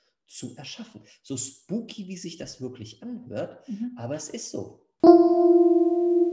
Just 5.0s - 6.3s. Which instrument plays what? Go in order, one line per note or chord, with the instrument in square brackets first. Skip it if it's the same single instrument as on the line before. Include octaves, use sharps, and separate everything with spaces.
[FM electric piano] E4 F4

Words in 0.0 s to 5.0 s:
zu erschaffen. So spooky, wie sich das wirklich anhört, mhm. aber es ist so.